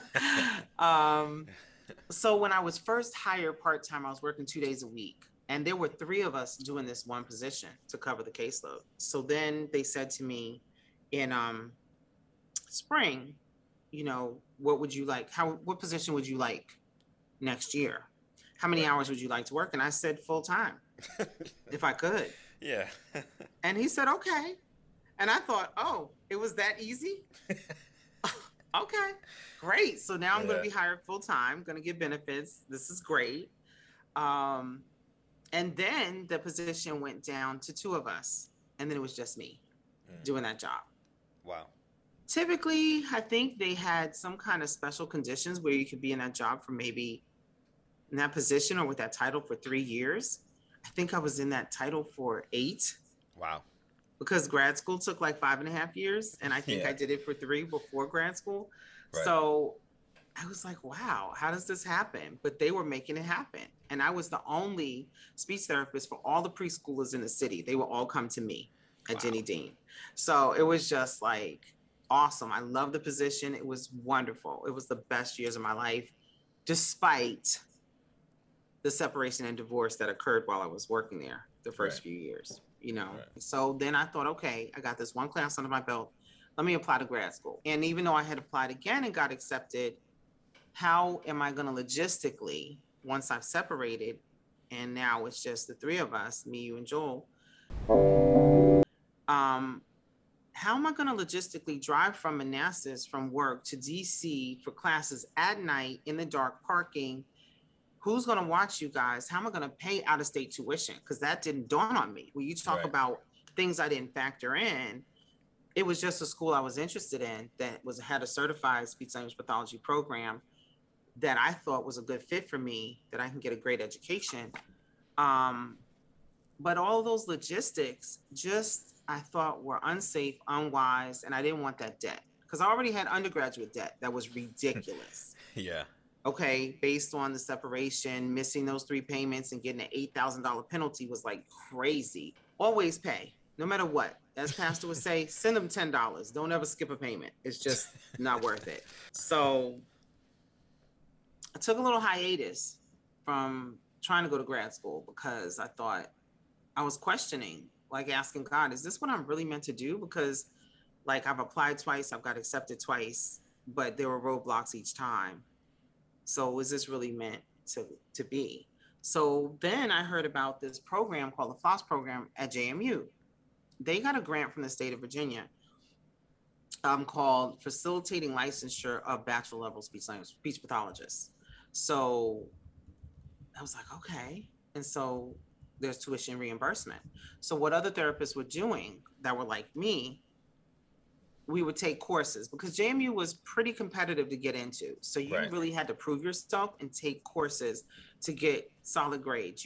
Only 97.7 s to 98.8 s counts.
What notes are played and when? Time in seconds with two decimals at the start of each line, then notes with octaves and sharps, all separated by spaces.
97.89 A2
97.94 G2 D3
98.15 C3
98.35 D3
98.55 F#3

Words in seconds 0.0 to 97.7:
um, so when i was first hired part-time i was working two days a week and there were three of us doing this one position to cover the caseload so then they said to me in um, spring you know, what would you like? How what position would you like next year? How many hours would you like to work? And I said full time, if I could. Yeah. and he said okay, and I thought, oh, it was that easy. okay, great. So now I'm yeah. going to be hired full time. Going to get benefits. This is great. Um, and then the position went down to two of us, and then it was just me mm. doing that job. Wow typically i think they had some kind of special conditions where you could be in that job for maybe in that position or with that title for three years i think i was in that title for eight wow because grad school took like five and a half years and i think yeah. i did it for three before grad school right. so i was like wow how does this happen but they were making it happen and i was the only speech therapist for all the preschoolers in the city they would all come to me at wow. Jennie Dean so it was just like awesome. I love the position. It was wonderful. It was the best years of my life, despite the separation and divorce that occurred while I was working there the first right. few years, you know. Right. So then I thought, okay, I got this one class under my belt. Let me apply to grad school. And even though I had applied again and got accepted, how am I going to logistically, once I've separated, and now it's just the three of us, me, you, and Joel,